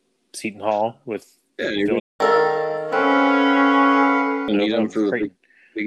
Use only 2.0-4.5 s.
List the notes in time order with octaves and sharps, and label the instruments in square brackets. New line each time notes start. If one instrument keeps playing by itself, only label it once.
[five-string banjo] D#3 A4 F5
[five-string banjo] C4 [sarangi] C#4 [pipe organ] A4 [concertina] B4 F5 F#5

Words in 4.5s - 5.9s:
to need them for the Creighton. Big,